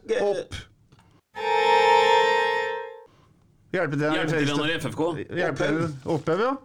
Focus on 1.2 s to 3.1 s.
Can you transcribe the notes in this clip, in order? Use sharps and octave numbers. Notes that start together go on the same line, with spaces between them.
A4 A#4 C5 G#5 A#5 A6